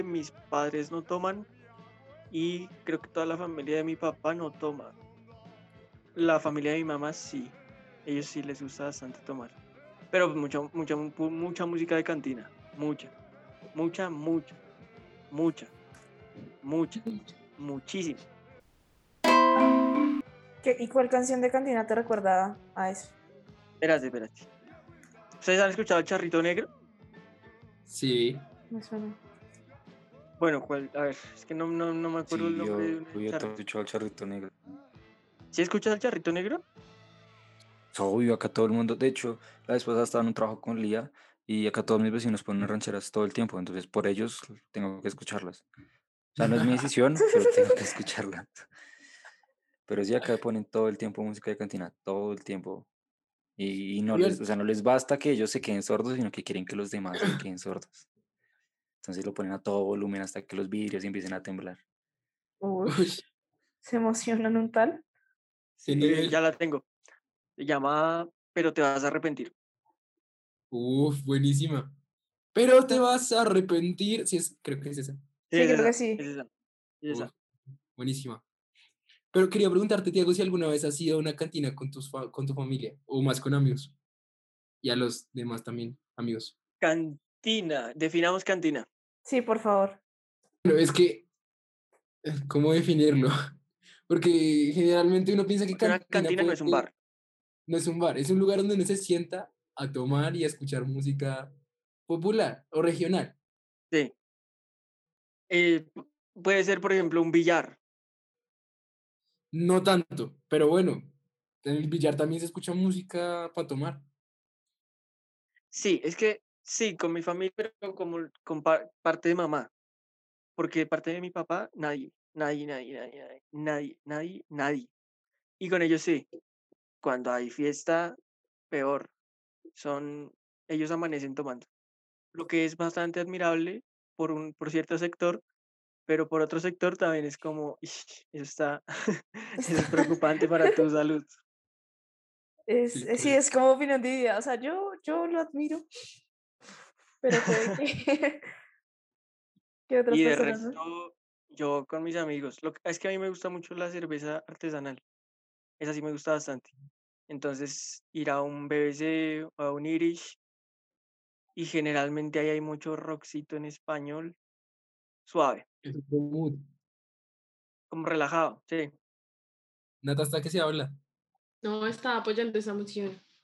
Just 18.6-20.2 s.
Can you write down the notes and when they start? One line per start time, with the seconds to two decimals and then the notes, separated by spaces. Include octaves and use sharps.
19.24 B3 E4 C5
19.56 A#3 C4 E5
19.95 D4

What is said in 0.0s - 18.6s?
mis padres no toman y creo que toda la familia de mi papá no toma. La familia de mi mamá sí, ellos sí les gusta bastante tomar. Pero mucha, mucha, mu- mucha música de cantina, mucha, mucha, mucha, mucha, mucha, muchísima.